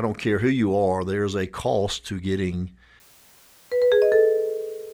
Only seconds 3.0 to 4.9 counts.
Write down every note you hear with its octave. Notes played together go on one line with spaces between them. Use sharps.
B4
B4
G#4
D#5
A4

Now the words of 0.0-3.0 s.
don't care who you are, there's a cost to getting